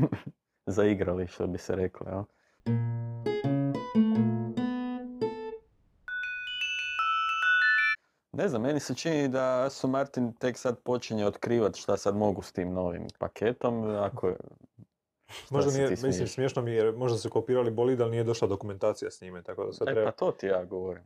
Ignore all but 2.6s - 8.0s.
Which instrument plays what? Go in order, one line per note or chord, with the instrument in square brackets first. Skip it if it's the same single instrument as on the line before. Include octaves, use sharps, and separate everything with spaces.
[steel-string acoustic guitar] A#2
G#4
C#3
B4
A3
A#2
B3
A4
[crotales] F#6
D#7
F#7
E7
D#7
E6
E7
F#6
A6
D7